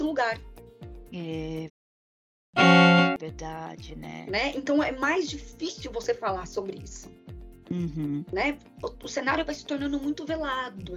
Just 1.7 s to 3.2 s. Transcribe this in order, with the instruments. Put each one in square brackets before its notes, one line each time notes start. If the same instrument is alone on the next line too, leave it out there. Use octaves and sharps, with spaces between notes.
[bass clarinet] F3 [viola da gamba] C#4 F#4 [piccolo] F5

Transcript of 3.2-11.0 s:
verdade, né? né? Então é mais difícil você falar sobre isso, Uhum. né? O, o cenário vai se tornando muito velado